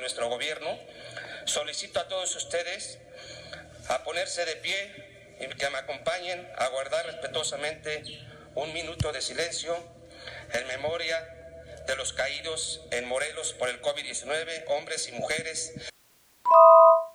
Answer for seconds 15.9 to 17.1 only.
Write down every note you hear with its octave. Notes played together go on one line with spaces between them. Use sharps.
E5 B5 C6 D#6